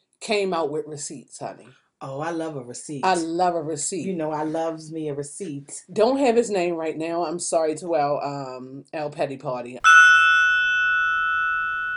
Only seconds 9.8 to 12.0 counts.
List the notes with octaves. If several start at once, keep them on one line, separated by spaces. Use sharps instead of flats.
E6 F#6 E7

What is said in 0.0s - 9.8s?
came out with receipts, honey. Oh, I love a receipt. I love a receipt. you know, I loves me a receipt. don't have his name right now. I'm sorry to our um our petty party.